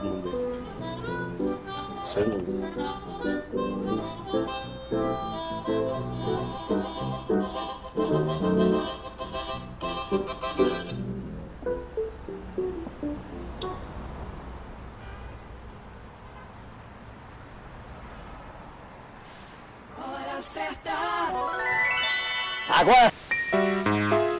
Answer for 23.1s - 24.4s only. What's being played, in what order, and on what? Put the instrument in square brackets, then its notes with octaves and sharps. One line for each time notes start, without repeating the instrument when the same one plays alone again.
[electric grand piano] A#6 D7
G3 F#4 E5
G#2
F4 G#4 E5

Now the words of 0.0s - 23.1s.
mundo Agora